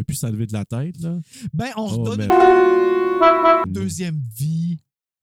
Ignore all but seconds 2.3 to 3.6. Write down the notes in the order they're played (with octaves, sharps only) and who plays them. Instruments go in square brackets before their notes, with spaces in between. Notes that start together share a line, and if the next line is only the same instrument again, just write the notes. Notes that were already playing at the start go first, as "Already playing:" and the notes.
Already playing: [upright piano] F4 F#4
F#4
[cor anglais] E4
E4